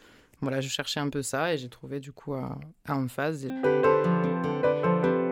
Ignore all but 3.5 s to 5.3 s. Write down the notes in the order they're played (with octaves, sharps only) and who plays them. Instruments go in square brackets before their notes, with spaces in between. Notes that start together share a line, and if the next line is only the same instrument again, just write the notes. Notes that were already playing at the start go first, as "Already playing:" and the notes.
Already playing: [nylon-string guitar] C4
[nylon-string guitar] D3 [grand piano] G4 B4
[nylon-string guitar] D3 [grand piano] A4 C5
[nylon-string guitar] F3
C4
D3
[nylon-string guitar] D3 [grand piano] B4 D5
[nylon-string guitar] F3 [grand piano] A4 C5
[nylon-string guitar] C4 [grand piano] G4 B4